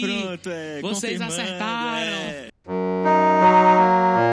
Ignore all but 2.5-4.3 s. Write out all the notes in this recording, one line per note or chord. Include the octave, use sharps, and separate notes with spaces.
F#2
D#4
F#3
A#3
A#2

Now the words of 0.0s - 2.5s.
Pronto, é. Vocês acertaram, é.